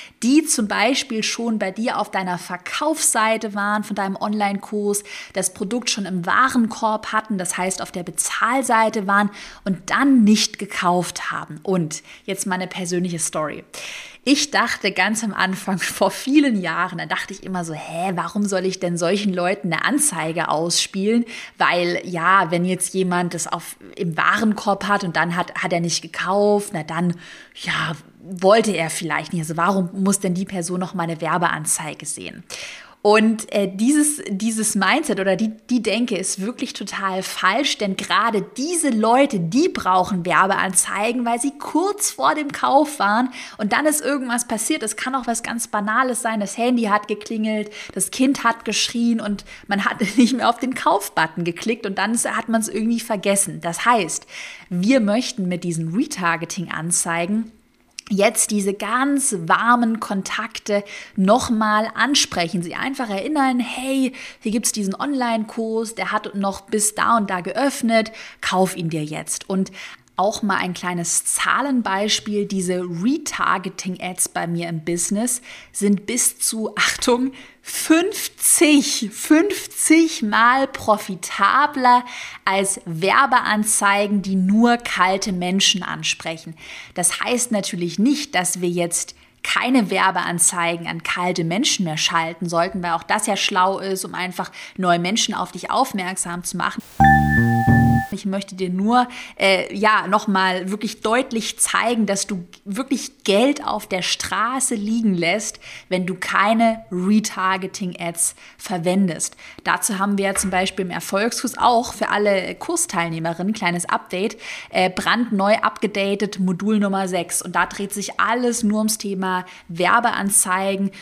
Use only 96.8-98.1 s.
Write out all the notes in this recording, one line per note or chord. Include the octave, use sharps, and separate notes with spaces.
D2 G5 A6
A#2
D#2 A#2 C#3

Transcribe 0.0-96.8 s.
die zum Beispiel schon bei dir auf deiner Verkaufsseite waren von deinem Online-Kurs, das Produkt schon im Warenkorb hatten, das heißt auf der Bezahlseite waren und dann nicht gekauft haben. Und jetzt meine persönliche Story. Ich dachte ganz am Anfang, vor vielen Jahren, da dachte ich immer so, hä, warum soll ich denn solchen Leuten eine Anzeige ausspielen? Weil ja, wenn jetzt jemand das auf, im Warenkorb hat und dann hat, hat er nicht gekauft, na dann, ja, wollte er vielleicht nicht. Also warum muss denn die Person noch mal eine Werbeanzeige sehen? Und äh, dieses, dieses Mindset oder die, die Denke ist wirklich total falsch, denn gerade diese Leute, die brauchen Werbeanzeigen, weil sie kurz vor dem Kauf waren und dann ist irgendwas passiert. Es kann auch was ganz Banales sein. Das Handy hat geklingelt, das Kind hat geschrien und man hat nicht mehr auf den Kaufbutton geklickt und dann hat man es irgendwie vergessen. Das heißt, wir möchten mit diesen Retargeting-Anzeigen jetzt diese ganz warmen Kontakte nochmal ansprechen. Sie einfach erinnern, hey, hier gibt es diesen Online-Kurs, der hat noch bis da und da geöffnet, kauf ihn dir jetzt. Und auch mal ein kleines Zahlenbeispiel. Diese Retargeting-Ads bei mir im Business sind bis zu, Achtung, 50, 50 mal profitabler als Werbeanzeigen, die nur kalte Menschen ansprechen. Das heißt natürlich nicht, dass wir jetzt keine Werbeanzeigen an kalte Menschen mehr schalten sollten, weil auch das ja schlau ist, um einfach neue Menschen auf dich aufmerksam zu machen.